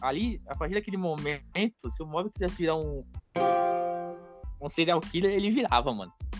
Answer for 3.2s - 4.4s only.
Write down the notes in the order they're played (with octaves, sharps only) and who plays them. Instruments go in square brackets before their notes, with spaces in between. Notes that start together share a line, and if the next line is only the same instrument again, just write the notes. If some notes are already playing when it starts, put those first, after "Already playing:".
[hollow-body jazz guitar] F3 G4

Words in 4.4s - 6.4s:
um serial killer, ele virava, mano.